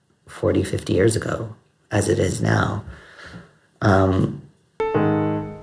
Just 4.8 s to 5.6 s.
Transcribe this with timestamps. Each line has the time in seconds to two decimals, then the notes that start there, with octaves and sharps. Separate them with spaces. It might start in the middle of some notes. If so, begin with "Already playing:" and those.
Already playing: A4
4.94 G#2 D#3 G#3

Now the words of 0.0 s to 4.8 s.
40, 50 years ago as it is now. Um,